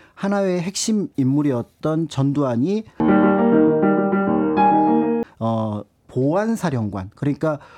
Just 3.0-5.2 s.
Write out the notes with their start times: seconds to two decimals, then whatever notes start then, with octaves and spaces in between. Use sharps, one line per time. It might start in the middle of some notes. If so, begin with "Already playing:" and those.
Already playing: D#2
3.08 G3
3.23 G3
3.38 A#3
3.52 D#3
3.67 D#3
3.82 G3
3.97 G3
4.12 G3
4.27 D#2
4.42 A#3
4.57 G3 G#5
4.71 D#3
4.87 A#3
5.01 A#3